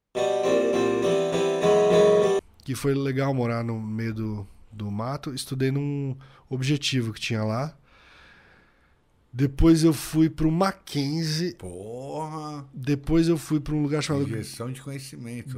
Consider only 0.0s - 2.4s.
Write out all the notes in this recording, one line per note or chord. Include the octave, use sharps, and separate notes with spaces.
B2 G3 B3
C2 A#2 G3 C4
C2 A#2 G3 C4
C3 E3 G3 B3
C3 E3 G3 B3
F#2 C#3 E3 G#3 B3
F#2 C#3 E3 G#3 B3
B2 G3 B3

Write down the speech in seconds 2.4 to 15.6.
que foi legal morar no meio do, do mato. Estudei num objetivo que tinha lá. Depois eu fui pro Mackenzie. Porra. Depois eu fui para um lugar chamado Injeção de conhecimento.